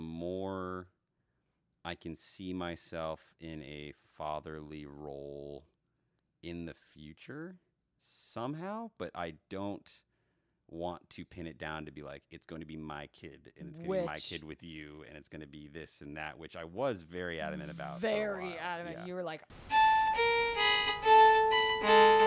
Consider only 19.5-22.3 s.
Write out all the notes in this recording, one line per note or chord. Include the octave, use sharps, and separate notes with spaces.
A5
A#4
G#4 B5
A4 A5
B5
G#3 A4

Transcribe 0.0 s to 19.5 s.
more I can see myself in a fatherly role in the future somehow, but I don't want to pin it down to be like it's going to be my kid and it's going to be my kid with you and it's going to be this and that which I was very adamant about very adamant. Yeah. You were like,